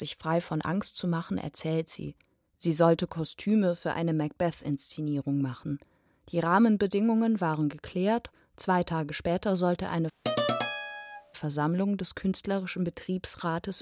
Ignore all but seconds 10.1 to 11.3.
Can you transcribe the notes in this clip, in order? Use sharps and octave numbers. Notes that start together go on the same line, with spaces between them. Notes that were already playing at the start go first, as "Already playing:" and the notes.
D#5
D5
E5
G#5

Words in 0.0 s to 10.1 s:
sich frei von Angst zu machen, erzählt sie. Sie sollte Kostüme für eine Macbeth-Inszenierung machen. Die Rahmenbedingungen waren geklärt, zwei Tage später sollte eine